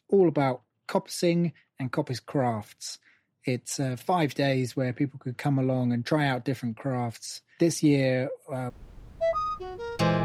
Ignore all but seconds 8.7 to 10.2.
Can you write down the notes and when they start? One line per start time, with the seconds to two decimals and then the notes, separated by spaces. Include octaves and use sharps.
9.20 E5
9.34 D#6
9.60 F#4
9.77 A#4
9.99 A#2 E3 G#3 C5